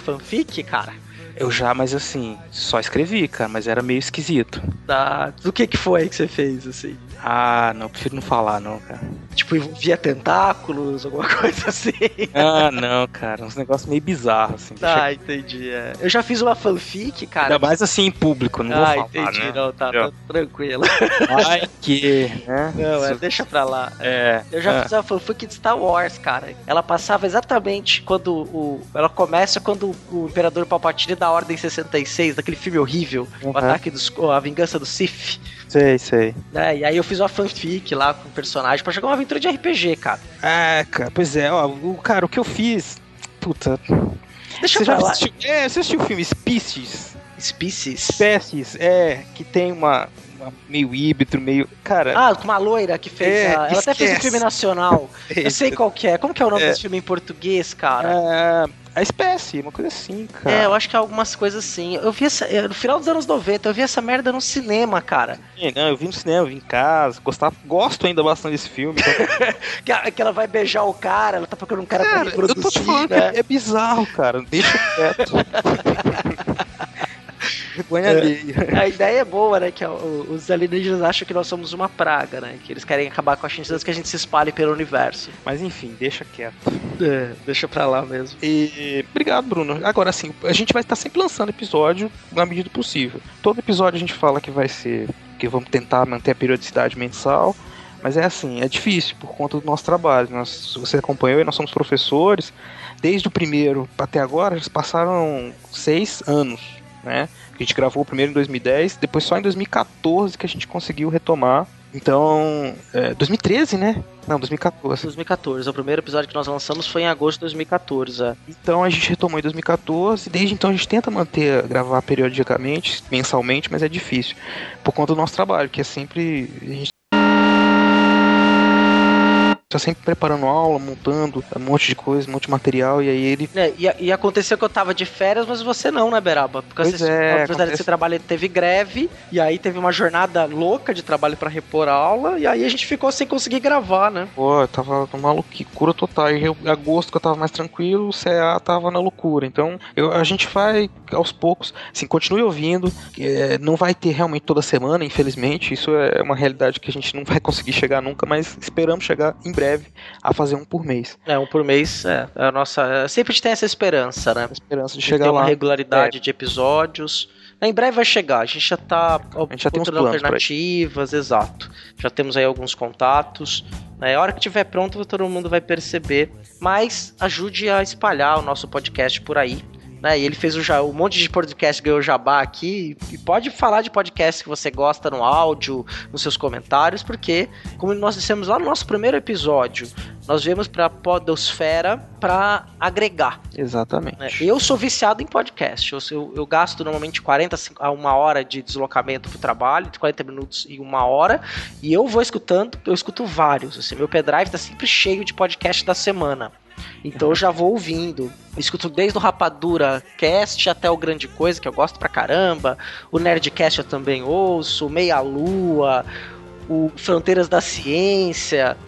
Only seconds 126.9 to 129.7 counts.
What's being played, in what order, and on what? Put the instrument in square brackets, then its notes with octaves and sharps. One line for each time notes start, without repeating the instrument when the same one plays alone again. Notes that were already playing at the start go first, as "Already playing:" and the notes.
[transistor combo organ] G#3 D4 A#5 F6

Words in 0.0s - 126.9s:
fanfic, cara? Eu já, mas assim, só escrevi, cara, mas era meio esquisito. Da... Do que que foi que você fez, assim? Ah, não, prefiro não falar, não, cara. Tipo, via tentáculos, alguma coisa assim. Ah, não, cara. Uns negócios meio bizarros, assim. Deixa... Ah, entendi. É. Eu já fiz uma fanfic, cara. Ainda mais assim em público, não ah, vou falar, entendi, né? não, tá, tá tranquilo. Ai, que, né? Não, é, deixa pra lá. É. Eu já é. fiz uma fanfic de Star Wars, cara. Ela passava exatamente quando o. Ela começa quando o Imperador Palpatine dá a Ordem 66, daquele filme horrível, Uhum. o ataque dos. A vingança do Sith. Sei, sei. Né? E aí eu fiz uma fanfic lá com o personagem pra jogar uma aventura de RPG, cara. Ah, cara, pois é, ó, o, cara, o que eu fiz. Puta. Deixa Você pra já lá. assistiu, é, você assistiu o filme Species? Species. Espécies, é, que tem uma meio híbrido, meio. Cara. Ah, com uma loira que fez. É, a- Ela até fez um esquece. filme nacional. Eu sei qual que é. Como que é o nome É. desse filme em português, cara? É, a espécie, uma coisa assim, cara. É, eu acho que é algumas coisas assim. Eu vi essa. é, No final dos anos 90, eu vi essa merda no cinema, cara. É, Não, eu vi no cinema, eu vi em casa, gostava, gosto ainda bastante desse filme. então- Que, ela vai beijar o cara, ela tá procurando um cara pra Cara, eu tô te reproduzir, falando né? é bizarro, cara. Deixa quieto. Vergonha alheia. A ideia é boa, né? Que o- os alienígenas acham que nós somos uma praga, né? Que eles querem acabar com a gente antes que a gente se espalhe pelo universo. Mas enfim, deixa quieto. É, deixa pra lá mesmo. E obrigado, Bruno. Agora sim, a gente vai estar sempre lançando episódio na medida do possível. Todo episódio a gente fala que vai ser. que vamos tentar manter a periodicidade mensal. Mas é assim, é difícil por conta do nosso trabalho. Nós, se você acompanhou, nós somos professores. Desde o primeiro até agora, já passaram seis anos, né? A gente gravou o primeiro em 2010, depois só em 2014 que a gente conseguiu retomar. Então, é, 2013, né? Não, 2014. 2014. O primeiro episódio que nós lançamos foi em agosto de 2014. É. Então a gente retomou em 2014, desde então a gente tenta manter, gravar periodicamente, mensalmente, mas é difícil, por conta do nosso trabalho, que é sempre, a gente